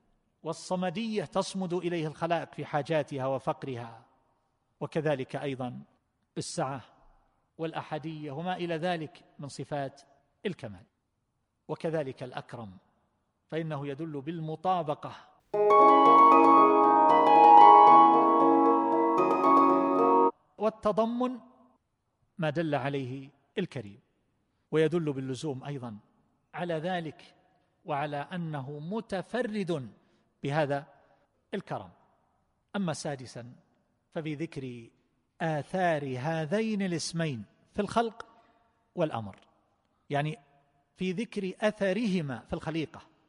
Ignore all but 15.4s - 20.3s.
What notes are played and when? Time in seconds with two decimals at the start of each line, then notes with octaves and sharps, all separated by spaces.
15.54 G#3
15.70 C#6
15.79 C#4 E4
15.88 B5
16.05 A#3 C#6
16.18 C#6
16.31 C#4 E4 D#6
16.44 C#6
16.57 G#3
16.83 D#4
17.09 A#3 B5
17.26 G#5
17.35 E4
17.44 A#5
17.57 G#3 B5 C#6
17.87 B3 E4 C#6
18.14 A#3
18.40 C#4 E4
18.66 A#3
18.92 E4
19.17 F#3 D#6
19.31 D#6
19.43 C#4 E4 C#6
19.57 D#6
19.69 F#3
19.95 A#3 E4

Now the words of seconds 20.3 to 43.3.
والتضمن ما دل عليه الكريم. ويدل باللزوم أيضا على ذلك وعلى أنه متفرد بهذا الكرم. أما سادسا ففي ذكر آثار هذين الاسمين في الخلق والأمر يعني في ذكر أثرهما في الخليقة